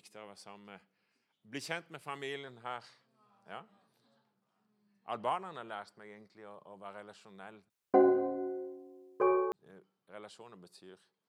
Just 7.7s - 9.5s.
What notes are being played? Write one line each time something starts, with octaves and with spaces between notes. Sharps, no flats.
C#4 F#4 C5 D#5 F#5
F#4 A4 C#5 G#5 C#6